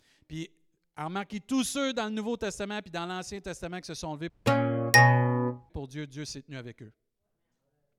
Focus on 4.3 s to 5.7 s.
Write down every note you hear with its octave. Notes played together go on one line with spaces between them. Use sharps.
A#2 C#4
B2 C#4 G#5 A#6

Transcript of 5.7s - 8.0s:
pour Dieu, Dieu s'est tenu avec eux.